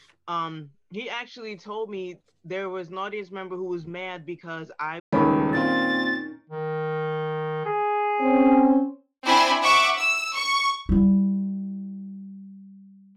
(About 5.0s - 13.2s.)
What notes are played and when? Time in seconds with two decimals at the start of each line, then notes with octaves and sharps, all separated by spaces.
5.12 D#1 C#2 D#3 C#4 B5
5.53 A#2 C4 F4 A6
6.50 D#3
7.65 G#4
8.21 C4 C#4
9.26 C4 D4 E4 G#5
9.62 E5 F#5 C#6 D6
9.97 E6
10.34 C#6
10.89 G3 E4